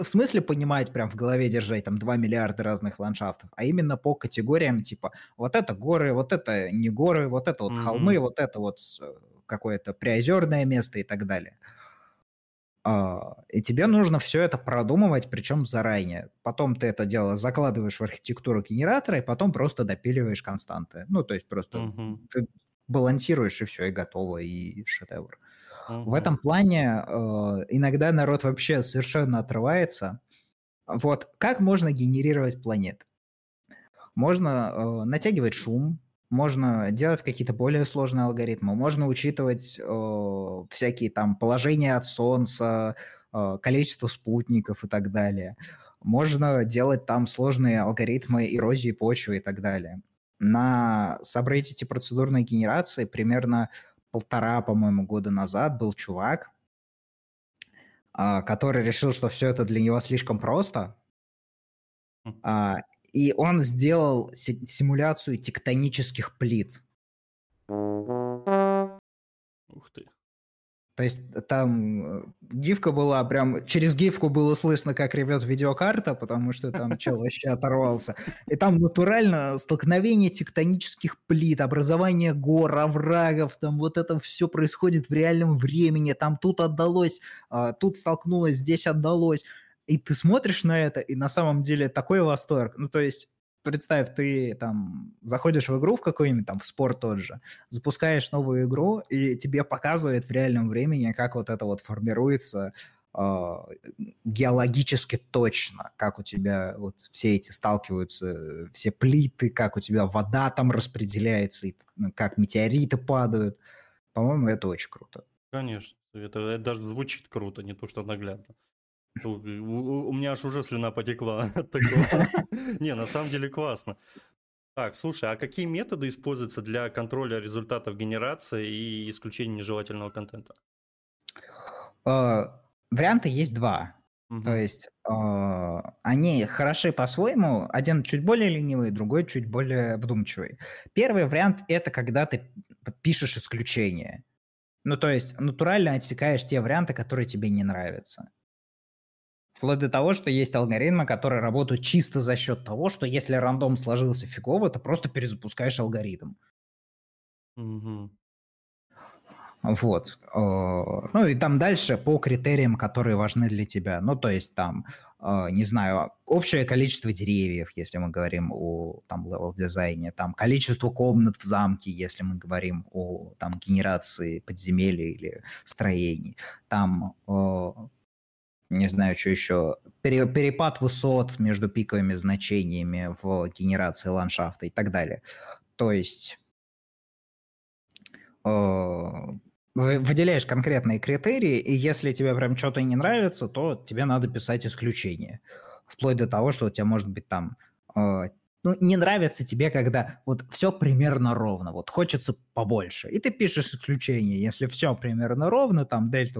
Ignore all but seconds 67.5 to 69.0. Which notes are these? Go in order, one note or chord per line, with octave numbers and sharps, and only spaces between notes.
G#2
B2
G3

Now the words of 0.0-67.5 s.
в смысле понимать, прям в голове держать там 2 миллиарда разных ландшафтов, а именно по категориям, типа, вот это горы, вот это не горы, вот это вот mm-hmm. холмы, вот это вот какое-то приозерное место и так далее. А, и тебе нужно все это продумывать, причем заранее. Потом ты это дело закладываешь в архитектуру генератора, и потом просто допиливаешь константы. Ну, то есть просто угу. ты балансируешь, и все, и готово, и шедевр. Угу. В этом плане э, иногда народ вообще совершенно отрывается. Вот как можно генерировать планеты? Можно э, натягивать шум, можно делать какие-то более сложные алгоритмы, можно учитывать э, всякие там положения от Солнца, э, количество спутников и так далее. можно делать там сложные алгоритмы эрозии почвы и так далее. На сабреддите процедурной генерации примерно полтора, по-моему, года назад был чувак, а, который решил, что все это для него слишком просто, хм. а, и он сделал симуляцию тектонических плит.